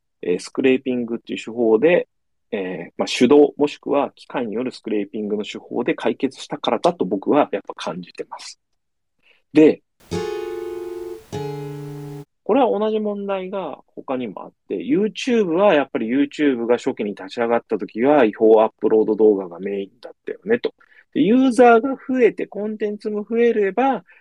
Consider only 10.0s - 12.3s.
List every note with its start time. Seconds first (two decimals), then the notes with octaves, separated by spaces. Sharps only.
10.11 F4 F#4 G#4 A4
11.33 D3 G#4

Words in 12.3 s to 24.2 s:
これは同じ問題が他にもあって、YouTube はやっぱり YouTube が初期に立ち上がった時は違法アップロード動画がメインだったよねと。でユーザーが増えてコンテンツも増えれば、